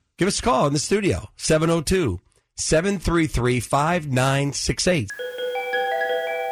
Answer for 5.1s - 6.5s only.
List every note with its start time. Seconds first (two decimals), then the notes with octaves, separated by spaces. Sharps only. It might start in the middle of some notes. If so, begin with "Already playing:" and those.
Already playing: G#6
5.19 B4
5.38 B4
5.55 G5
5.73 B4 G#6
5.92 E5
6.01 G#6
6.10 B4
6.27 G5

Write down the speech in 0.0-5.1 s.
give us a call in the studio 702 733 5968.